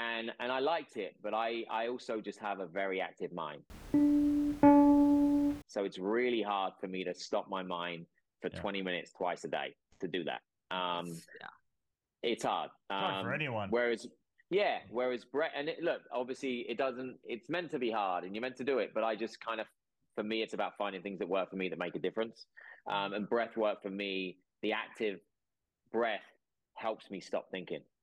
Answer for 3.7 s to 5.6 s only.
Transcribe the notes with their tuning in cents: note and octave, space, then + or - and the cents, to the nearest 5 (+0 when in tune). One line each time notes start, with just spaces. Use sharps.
D4 -10
D4 -35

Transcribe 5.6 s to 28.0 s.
so it's really hard for me to stop my mind for Yeah. 20 minutes twice a day to do that. Um, yeah. it's hard. It's hard for Um, anyone. Whereas, yeah, whereas Brett, and it, look, obviously, it doesn't. It's meant to be hard, and you're meant to do it. But I just kind of, for me, it's about finding things that work for me that make a difference. Um, and breath work for me, the active breath helps me stop thinking